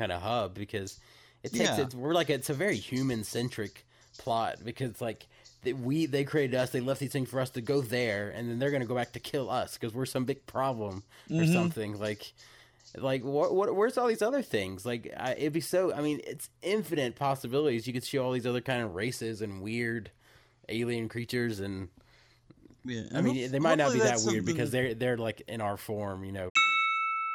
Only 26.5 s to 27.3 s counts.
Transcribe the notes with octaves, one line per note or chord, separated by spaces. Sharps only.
E6 C#7 E7